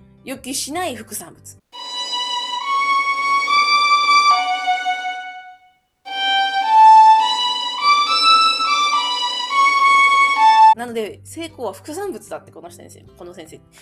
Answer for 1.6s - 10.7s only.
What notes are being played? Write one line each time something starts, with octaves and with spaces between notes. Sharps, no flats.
B5
C#6
C#6
D6
D6
F#5
G5
A5
B5
D6
E6
D6
B5
C#6
C#6
A5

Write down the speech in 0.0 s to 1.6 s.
欲求しない副産物。